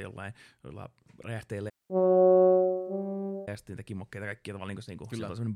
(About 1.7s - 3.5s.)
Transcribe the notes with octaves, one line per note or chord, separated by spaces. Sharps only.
F#3
G3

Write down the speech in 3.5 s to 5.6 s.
ja sitten niitä kimmokkeita kaikkia tavallaan niin kuin, Kyllä. on sellainen